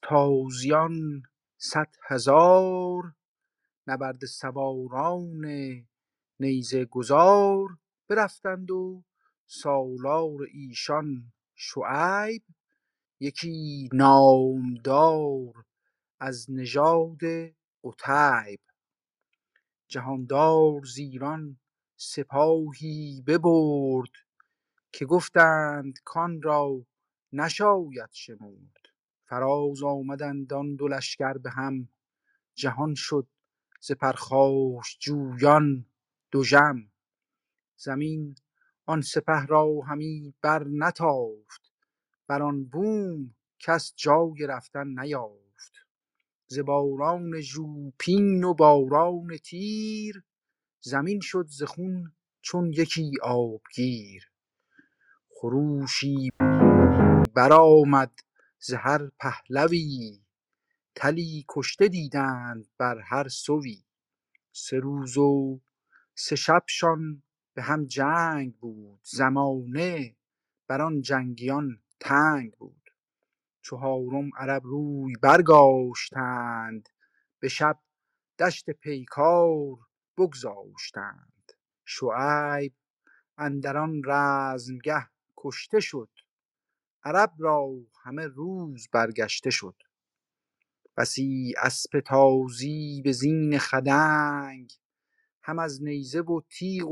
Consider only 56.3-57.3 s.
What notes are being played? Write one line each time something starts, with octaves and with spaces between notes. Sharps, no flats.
G#1
G2 F3 G#3 B3
F1
D#2 D#3 G#3